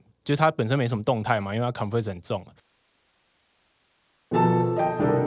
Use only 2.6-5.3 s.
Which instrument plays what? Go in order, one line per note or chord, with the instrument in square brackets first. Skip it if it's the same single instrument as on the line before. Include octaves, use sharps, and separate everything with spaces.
[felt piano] B2 F3 A4 A5
D#5 G5
C2 D4 A4 A#4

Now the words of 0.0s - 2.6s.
就是它本身没什么动态嘛，因为它 compress 很重，